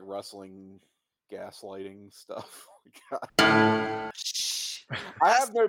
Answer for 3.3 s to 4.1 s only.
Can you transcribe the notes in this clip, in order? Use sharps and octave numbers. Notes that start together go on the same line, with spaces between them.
A2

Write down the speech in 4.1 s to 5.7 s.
shh. I have no